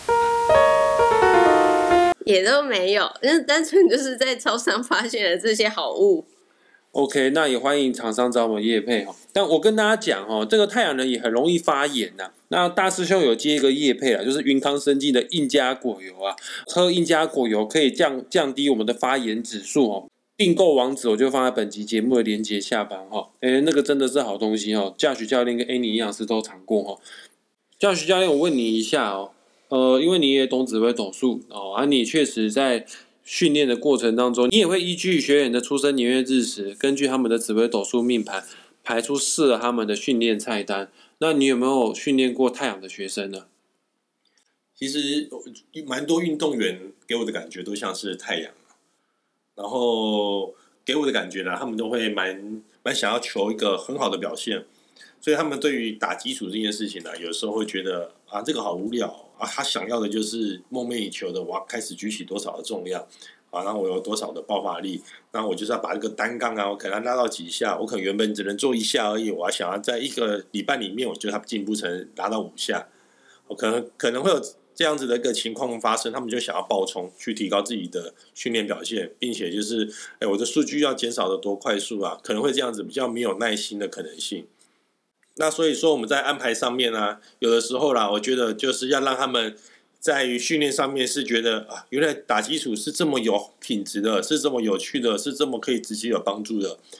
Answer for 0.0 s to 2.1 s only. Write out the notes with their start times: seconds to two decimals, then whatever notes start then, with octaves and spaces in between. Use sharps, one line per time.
0.09 A#4
0.49 D#5
0.55 C#5
0.99 A#4
1.11 A4
1.22 F#4
1.34 F4
1.45 D#4
1.91 F4